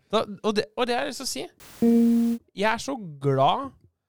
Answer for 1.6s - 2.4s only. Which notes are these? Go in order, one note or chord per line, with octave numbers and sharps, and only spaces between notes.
A#3